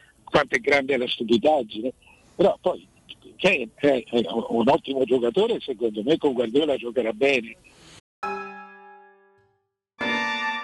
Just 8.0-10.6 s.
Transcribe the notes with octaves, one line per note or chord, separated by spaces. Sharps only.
G3 G#5 E6
A#3 B3 D4 A5 A#5 D6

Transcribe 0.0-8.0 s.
quanto è grande la stupidaggine però poi che è, è un ottimo giocatore secondo me con Guardiola giocherà bene